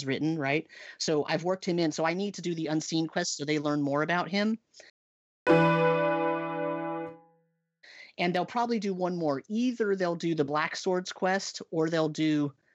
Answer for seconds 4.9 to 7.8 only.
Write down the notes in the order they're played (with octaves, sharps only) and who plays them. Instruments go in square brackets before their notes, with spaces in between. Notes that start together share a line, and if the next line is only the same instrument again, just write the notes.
[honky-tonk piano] E3 D4 B4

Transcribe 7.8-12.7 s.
And they'll probably do one more. Either they'll do the Black Swords quest or they'll do